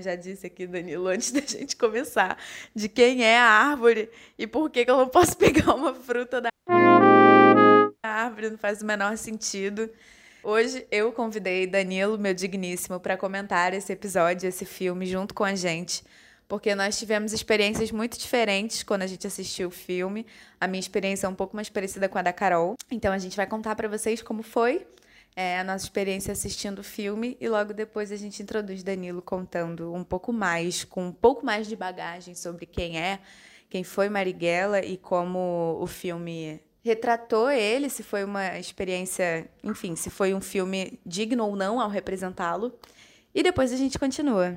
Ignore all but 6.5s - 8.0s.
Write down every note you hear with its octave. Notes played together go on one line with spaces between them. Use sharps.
A#2 G#3 C4 D#4 F4
G4
G#4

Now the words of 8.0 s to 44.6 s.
árvore, não faz o menor sentido. Hoje eu convidei Danilo, meu digníssimo, para comentar esse episódio, esse filme, junto com a gente porque nós tivemos experiências muito diferentes quando a gente assistiu o filme. A minha experiência é um pouco mais parecida com a da Carol. Então a gente vai contar para vocês como foi é, a nossa experiência assistindo o filme e logo depois a gente introduz Danilo contando um pouco mais, com um pouco mais de bagagem sobre quem é, quem foi Marighella e como o filme retratou ele, se foi uma experiência, enfim, se foi um filme digno ou não ao representá-lo. E depois a gente continua.